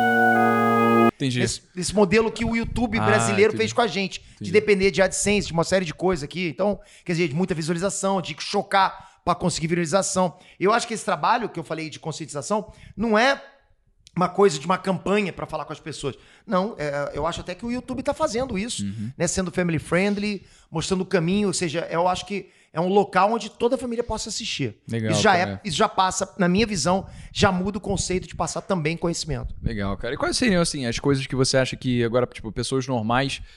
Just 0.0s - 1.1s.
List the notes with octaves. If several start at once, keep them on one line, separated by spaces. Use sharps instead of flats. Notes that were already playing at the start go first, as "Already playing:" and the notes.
Already playing: A#2 A#3 F#5
G#4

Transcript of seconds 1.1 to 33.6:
Entendi. Nesse modelo que o YouTube Ah, brasileiro entendi. fez com a gente. Entendi. De depender de AdSense, de uma série de coisas aqui. Então, quer dizer, de muita visualização, de chocar para conseguir visualização. Eu acho que esse trabalho que eu falei de conscientização não é uma coisa de uma campanha para falar com as pessoas. Não, é, eu acho até que o YouTube está fazendo isso, Uhum. né? Sendo family friendly, mostrando o caminho, ou seja, eu acho que é um local onde toda a família possa assistir. Legal, isso já cara. é, isso já passa, na minha visão, já muda o conceito de passar também conhecimento. Legal, cara. E quais seriam, assim, as coisas que você acha que agora, tipo, pessoas normais